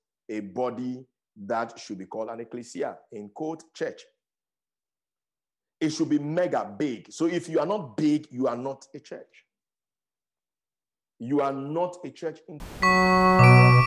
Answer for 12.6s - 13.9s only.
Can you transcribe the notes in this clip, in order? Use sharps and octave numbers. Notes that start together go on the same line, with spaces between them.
F#3 C#6 B6
B2 D6 D7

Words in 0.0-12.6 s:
a body that should be called an ecclesia, in quote, church. It should be mega big. So if you are not big, you are not a church. You are not a church, in